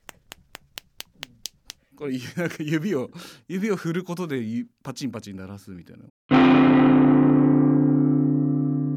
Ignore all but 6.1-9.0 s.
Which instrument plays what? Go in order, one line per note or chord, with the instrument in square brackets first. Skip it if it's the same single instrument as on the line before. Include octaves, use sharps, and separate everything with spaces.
[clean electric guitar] D3 C4 F4 G4